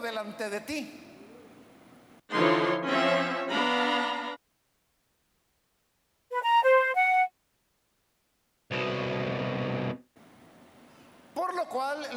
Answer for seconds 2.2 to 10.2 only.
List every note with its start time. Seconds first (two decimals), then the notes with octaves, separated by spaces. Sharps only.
2.32 D3 E3 F3 D#4 C#5 C6
2.88 F3 C4 C#4 C#5 E5
3.50 B3 D4 F5 A#5 B5
6.31 B4
6.43 A#5
6.63 C5
6.95 F#5
8.71 C2 B2